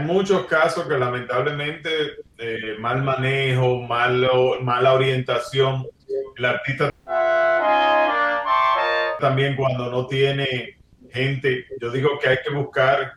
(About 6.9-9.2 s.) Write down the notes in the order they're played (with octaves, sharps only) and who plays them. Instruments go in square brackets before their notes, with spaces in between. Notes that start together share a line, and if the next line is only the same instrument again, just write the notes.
[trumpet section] B3 F4 G#4 E5 F#5
C#4 D#4 F4 D#5 G#5 C6
A#3 D4
D5 E5 G5 A5 C6 C#6
F4 A#4 C5 C#5 D#5 A5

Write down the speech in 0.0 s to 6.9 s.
muchos casos que lamentablemente eh, mal manejo, malo, mala orientación. El artista